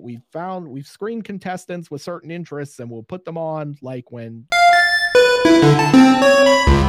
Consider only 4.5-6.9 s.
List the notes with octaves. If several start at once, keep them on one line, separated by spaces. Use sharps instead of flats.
F5
A6
B4
E4
D3
A5
C4
C#5
B5
C#2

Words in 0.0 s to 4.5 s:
We found we've screened contestants with certain interests, and we'll put them on like when